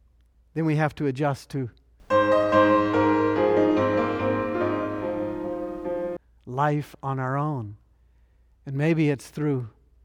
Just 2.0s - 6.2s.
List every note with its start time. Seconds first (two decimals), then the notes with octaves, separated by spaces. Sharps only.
2.10 G#2 C5
2.32 D#5
2.52 G#2 C5
2.93 G#2 A#4
3.36 F3 G#4
3.56 D#4
3.76 G#2 C4
3.97 A#3
4.18 G#2 C4
4.54 F4
4.60 G#2 D#4
5.02 F3
5.44 F3
5.84 F3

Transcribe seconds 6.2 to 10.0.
life on our own. And maybe it's through